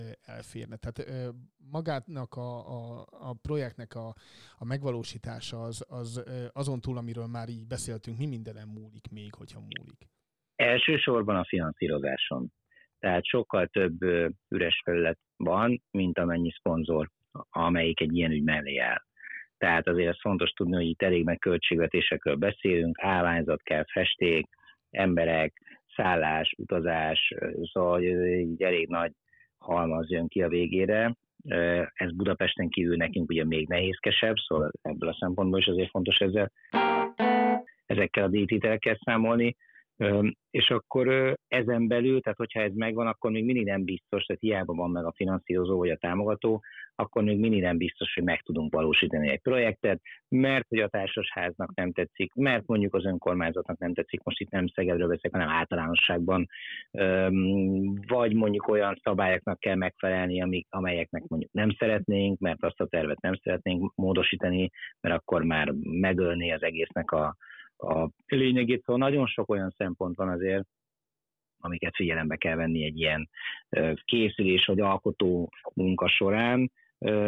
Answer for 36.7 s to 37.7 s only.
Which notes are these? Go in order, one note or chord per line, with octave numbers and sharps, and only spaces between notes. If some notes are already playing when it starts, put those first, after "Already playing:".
B1 A#3 G4 A#4
A3 B3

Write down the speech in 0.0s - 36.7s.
elférne. Tehát ö, magának a, a, a projektnek a, a megvalósítása az, az azon túl, amiről már így beszéltünk, mi mindenem múlik még, hogyha múlik? Elsősorban a finanszírozáson. Tehát sokkal több üres felület van, mint amennyi szponzor, amelyik egy ilyen ügy mellé áll. Tehát azért ez fontos tudni, hogy itt elég meg költségvetésekről beszélünk, állványzat kell, festék, emberek, szállás, utazás, szóval egy elég nagy halmaz jön ki a végére. Ez Budapesten kívül nekünk ugye még nehézkesebb, szóval ebből a szempontból is azért fontos ezzel,